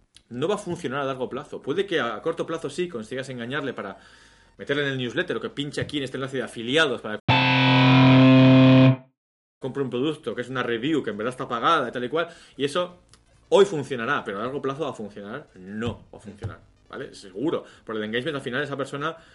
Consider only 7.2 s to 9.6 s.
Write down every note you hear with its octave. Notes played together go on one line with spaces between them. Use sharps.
C3 A5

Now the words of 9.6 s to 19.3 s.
compre un producto que es una review que en verdad está pagada y tal y cual. Y eso hoy funcionará, pero a largo plazo va a funcionar. No va a funcionar. ¿Vale? Seguro. Por el engagement al final esa persona,